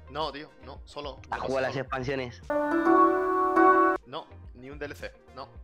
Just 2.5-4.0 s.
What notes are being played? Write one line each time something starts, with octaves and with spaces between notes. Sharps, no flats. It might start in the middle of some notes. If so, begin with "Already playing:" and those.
Already playing: D4
E4
E4 F#4
E4 F#4